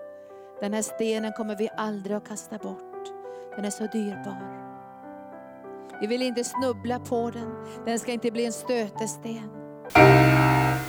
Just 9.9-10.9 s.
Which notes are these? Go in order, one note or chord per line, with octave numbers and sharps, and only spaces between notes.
C2 C3 D#4 F5 D7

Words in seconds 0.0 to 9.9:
Den här stenen kommer vi aldrig att kasta bort. Den är så dyrbar. Vi vill inte snubbla på den. Den ska inte bli en stötesten.